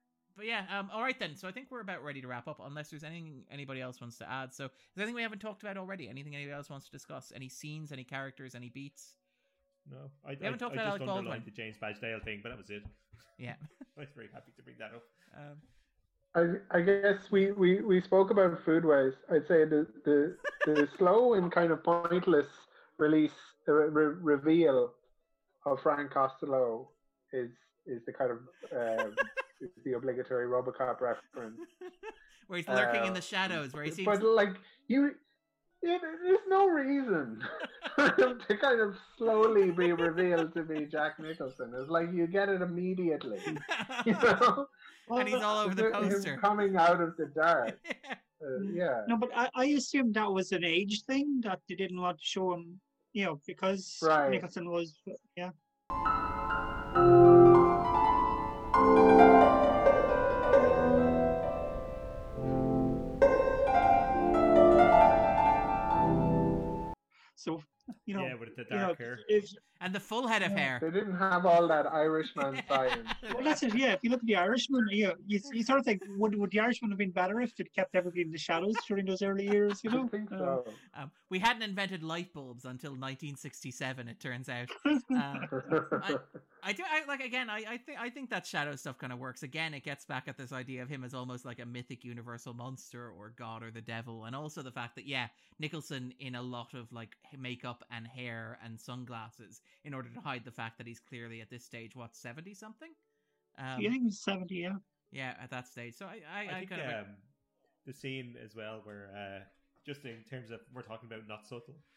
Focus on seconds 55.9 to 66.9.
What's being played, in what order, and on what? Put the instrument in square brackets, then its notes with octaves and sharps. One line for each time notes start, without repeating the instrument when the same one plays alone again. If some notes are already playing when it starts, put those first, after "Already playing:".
Already playing: [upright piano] A5 B5 C6
E6
F6
[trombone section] C3 F3 C4 F4 [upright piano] E6
[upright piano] D6
D6
C6
B5
A5
B5
[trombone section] G3 C4 E4 A4 [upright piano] C6
[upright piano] G5
G5
F5
D5
D5
C5
B4
B4
D5
[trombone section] E2 B2 B3 [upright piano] C5
[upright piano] E5
D5
[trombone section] F2 C3 E3 A3 C4
[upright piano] C5
G5
F5
G5
[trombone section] F3 A3 D4 F4
[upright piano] E5
D5
E5
F5
A5
G5
A5
G5
[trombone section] E2 C3 E3 G3 [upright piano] A5